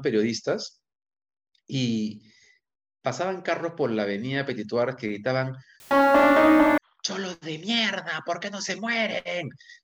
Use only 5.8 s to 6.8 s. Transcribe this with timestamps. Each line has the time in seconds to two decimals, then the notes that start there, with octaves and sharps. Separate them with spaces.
5.91 C#4
6.14 D4
6.36 D#4
6.60 D4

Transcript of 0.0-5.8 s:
periodistas y pasaban carros por la avenida Petituar que gritaban,